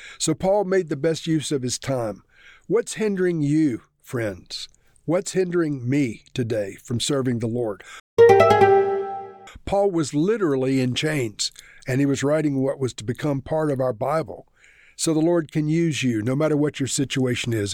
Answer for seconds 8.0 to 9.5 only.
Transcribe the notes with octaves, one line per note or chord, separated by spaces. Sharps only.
A#4
G4
E5
G#4
G4